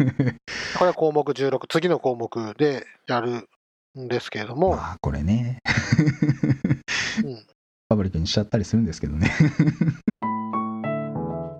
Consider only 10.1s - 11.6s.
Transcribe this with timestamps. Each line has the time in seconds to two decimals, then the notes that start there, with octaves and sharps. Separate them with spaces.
10.22 A2 B5
10.53 A2 C#6
10.84 D3 E5
11.15 E2
11.30 E5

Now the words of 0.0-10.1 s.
これは項目16、次の項目でやる んですけれども、まあ、これね。うんパブリックにしちゃったりするんですけどね。